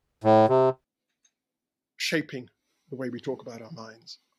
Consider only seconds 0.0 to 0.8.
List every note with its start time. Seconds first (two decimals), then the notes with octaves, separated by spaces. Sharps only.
0.24 A2
0.49 C3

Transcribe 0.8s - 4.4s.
shaping the way we talk about our minds.